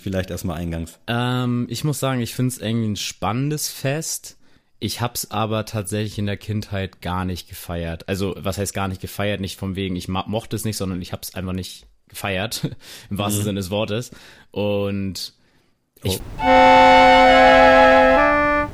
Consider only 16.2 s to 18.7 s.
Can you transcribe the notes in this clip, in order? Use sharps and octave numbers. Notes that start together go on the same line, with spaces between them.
C4 F#5 A5
E5 G#5
D4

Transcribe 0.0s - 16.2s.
Vielleicht erstmal eingangs. Ähm, ich muss sagen, ich finde es irgendwie ein spannendes Fest. Ich hab's aber tatsächlich in der Kindheit gar nicht gefeiert. Also, was heißt gar nicht gefeiert? Nicht von wegen, ich mochte es nicht, sondern ich hab's einfach nicht gefeiert, im wahrsten mhm. Sinne des Wortes. Und ich oh.